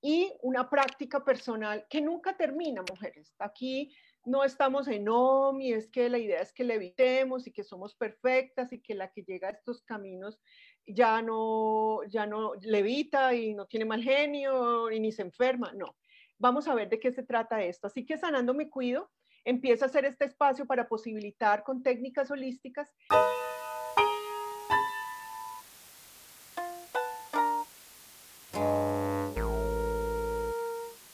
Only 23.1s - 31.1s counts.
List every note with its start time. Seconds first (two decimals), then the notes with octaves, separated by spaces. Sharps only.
23.11 B4 D#5 A5 D#6
23.97 G#4 A#5 D#6 D7 G7
24.70 A5 B5 A6
26.57 F4
26.95 B4 F#5 A5
27.33 D4 A#4 A#5
28.53 G2 F#3 G#3
29.36 A1 A#4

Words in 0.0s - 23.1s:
y una práctica personal que nunca termina, mujeres. Aquí no estamos en OMI, es que la idea es que le evitemos y que somos perfectas y que la que llega a estos caminos ya no, ya no levita y no tiene mal genio y ni se enferma. No, vamos a ver de qué se trata esto. Así que sanando me cuido, empiezo a hacer este espacio para posibilitar con técnicas holísticas